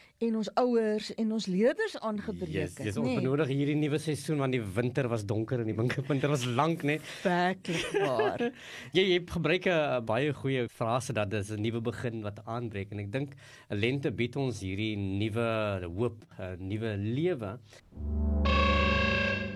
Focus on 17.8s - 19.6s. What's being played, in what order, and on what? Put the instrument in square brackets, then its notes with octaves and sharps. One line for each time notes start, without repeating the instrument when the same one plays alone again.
[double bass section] D2 G2
[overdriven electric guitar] C5 C#5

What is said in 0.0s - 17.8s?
en ons ouers en ons leerders aangebreek het. Dis yes, nee. onnodig hierdie nuwe seisoen want die winter was donker en die winter was lank, né? Nee. Werklik waar. jy jy gebruik 'n baie goeie frase dat dis 'n nuwe begin wat aanbreek en ek dink 'n lente bied ons hierdie nuwe hoop, 'n nuwe lewe.